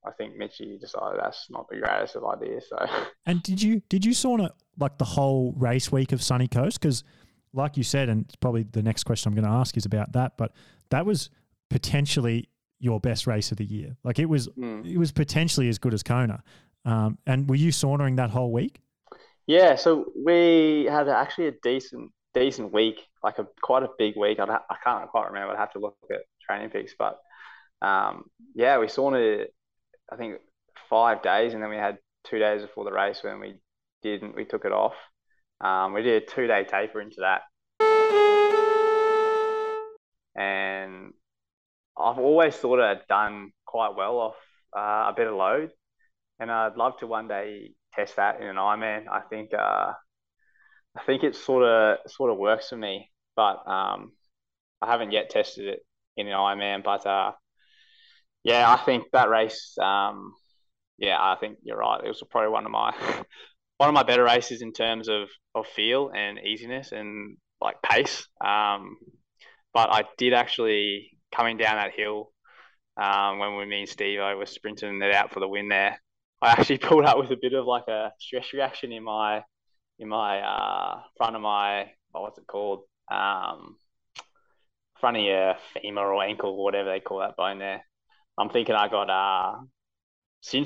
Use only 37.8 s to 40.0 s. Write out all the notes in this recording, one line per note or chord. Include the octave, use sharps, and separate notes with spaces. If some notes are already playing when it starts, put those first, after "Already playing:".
Already playing: A4
G#4
A4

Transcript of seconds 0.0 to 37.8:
I think Mitchy decided that's not the greatest of ideas. So, and did you did you sauna like the whole race week of Sunny Coast? Because, like you said, and probably the next question I'm going to ask is about that. But that was potentially your best race of the year. Like it was, mm. it was potentially as good as Kona. Um, and were you sauntering that whole week? Yeah, so we had actually a decent, decent week, like a quite a big week. I'd I can't quite remember. I'd have to look at TrainingPeaks, but um, yeah, we sauntered, I think, five days, and then we had two days before the race when we didn't. We took it off. Um, we did a two day taper into that,